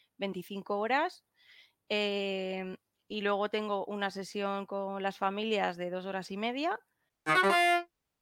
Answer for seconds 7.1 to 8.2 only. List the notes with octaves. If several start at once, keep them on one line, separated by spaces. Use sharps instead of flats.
D#3
F#4
G3
F4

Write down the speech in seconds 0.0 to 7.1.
25 horas eh, y luego tengo una sesión con las familias de dos horas y media